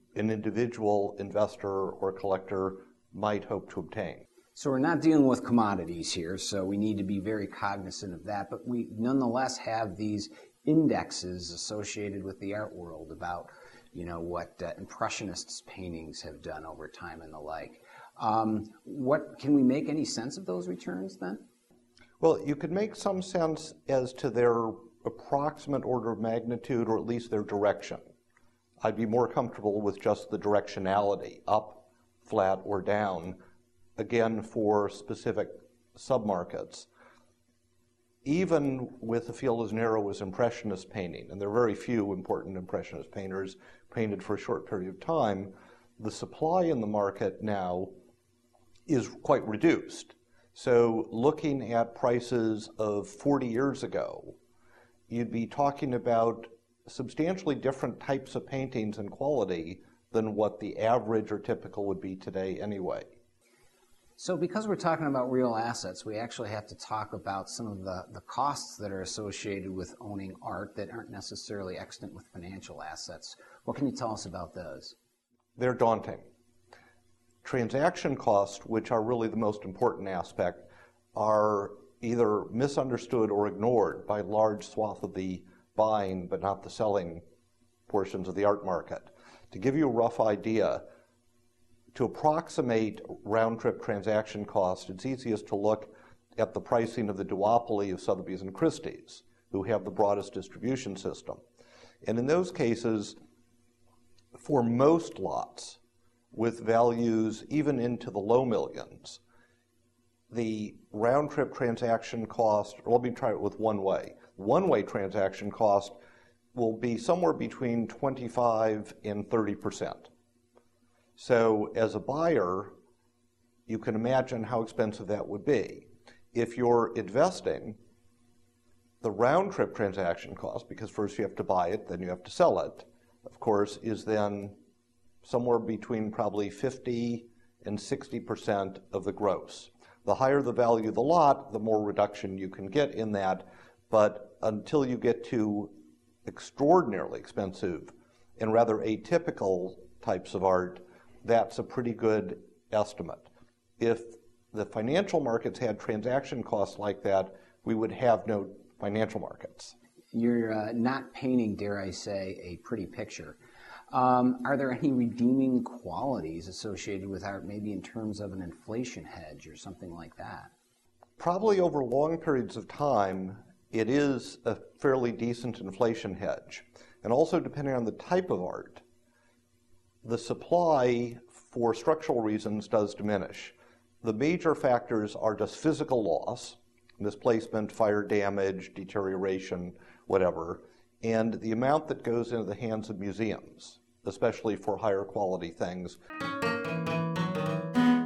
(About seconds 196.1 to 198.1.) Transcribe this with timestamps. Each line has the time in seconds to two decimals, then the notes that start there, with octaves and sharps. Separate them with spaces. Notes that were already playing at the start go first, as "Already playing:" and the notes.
Already playing: D#4
196.20 C#4
196.42 A#3
196.64 E3
196.86 E3
197.16 F#3
197.35 D#3
197.46 E3
197.75 G#3 B3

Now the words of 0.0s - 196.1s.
an individual investor or collector might hope to obtain. So we're not dealing with commodities here, so we need to be very cognizant of that. But we nonetheless have these indexes associated with the art world about you know, what uh, Impressionists' paintings have done over time and the like. Um, what can we make any sense of those returns then? Well, you could make some sense as to their approximate order of magnitude, or at least their direction. I'd be more comfortable with just the directionality, up, flat, or down, again for specific submarkets even with a field as narrow as Impressionist painting, and there are very few important Impressionist painters painted for a short period of time, the supply in the market now is quite reduced. So, looking at prices of 40 years ago, you'd be talking about substantially different types of paintings and quality than what the average or typical would be today anyway. So, because we're talking about real assets, we actually have to talk about some of the, the costs that are associated with owning art that aren't necessarily extant with financial assets. What can you tell us about those? They're daunting. Transaction costs, which are really the most important aspect, are either misunderstood or ignored by large swath of the buying but not the selling portions of the art market. To give you a rough idea, to approximate round trip transaction cost, it's easiest to look at the pricing of the duopoly of Sotheby's and Christie's, who have the broadest distribution system. And in those cases, for most lots with values even into the low millions, the round trip transaction cost, or let me try it with one way. One way transaction cost will be somewhere between 25 and 30 percent. So, as a buyer, you can imagine how expensive that would be. If you're investing, the round trip transaction cost, because first you have to buy it, then you have to sell it, of course, is then somewhere between probably 50 and 60% of the gross. The higher the value of the lot, the more reduction you can get in that. But until you get to extraordinarily expensive and rather atypical types of art, that's a pretty good estimate. If the financial markets had transaction costs like that, we would have no financial markets. You're uh, not painting, dare I say, a pretty picture. Um, are there any redeeming qualities associated with art, maybe in terms of an inflation hedge or something like that? Probably over long periods of time, it is a fairly decent inflation hedge. And also, depending on the type of art, the supply for structural reasons does diminish. The major factors are just physical loss, misplacement, fire damage, deterioration, whatever, and the amount that goes into the hands of museums, especially for higher quality things,